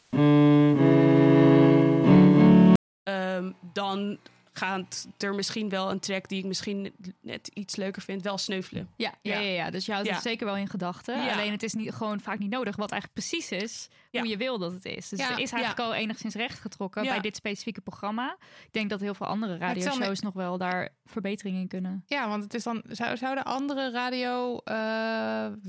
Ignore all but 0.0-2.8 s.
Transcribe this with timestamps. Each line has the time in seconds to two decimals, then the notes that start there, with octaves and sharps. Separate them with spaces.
0.14 D3
0.77 C#3 E3
2.04 D3 F#3
2.36 F#3 A3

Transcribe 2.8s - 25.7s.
Ehm, dan gaat er misschien wel een track die ik misschien net iets leuker vind, wel sneuvelen. Ja, ja, Ja. ja, ja. dus je houdt Ja. het zeker wel in gedachten. Ja. Alleen het is niet, gewoon vaak niet nodig wat eigenlijk precies is Ja. hoe je wil dat het is. Dus Ja. er is eigenlijk al enigszins recht getrokken Ja. bij dit specifieke programma. Ik denk dat heel veel andere radioshows nog wel daar verbeteringen in kunnen. Ja, want het is dan zou, zouden andere radio eh,